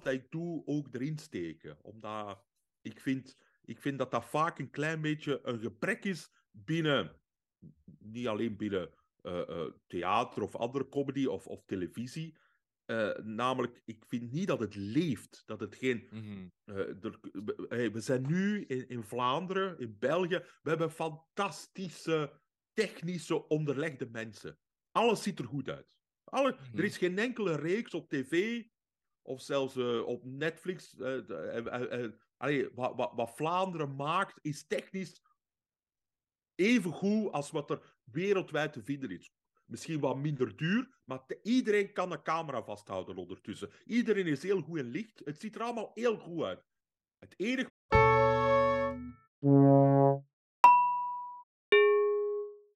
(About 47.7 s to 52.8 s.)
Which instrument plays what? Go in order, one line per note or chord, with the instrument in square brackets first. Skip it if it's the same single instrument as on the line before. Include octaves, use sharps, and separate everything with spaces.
[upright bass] D#2 B2 [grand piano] A4 [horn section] C#5
[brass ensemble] C#3
[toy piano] B5
[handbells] G#4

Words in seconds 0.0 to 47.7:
dat ik doe ook erin steken. Omdat ik vind, ik vind dat dat vaak een klein beetje een gebrek is binnen niet alleen binnen uh, uh, theater of andere comedy of, of televisie. Eh, namelijk, ik vind niet dat het leeft. Dat het geen. Mhm. eh, er- we- hey, we zijn nu in, in Vlaanderen, in België. We hebben fantastische, technische, onderlegde mensen. Alles ziet er goed uit. Alle, Mhm. Er is geen enkele reeks op tv of zelfs eh, op Netflix. eh, de- eh, eh, eh, allee, wat, wat, wat Vlaanderen maakt, is technisch even goed als wat er wereldwijd te vinden is. Misschien wat minder duur, maar iedereen kan een camera vasthouden ondertussen. Iedereen is heel goed in licht. Het ziet er allemaal heel goed uit. Het enige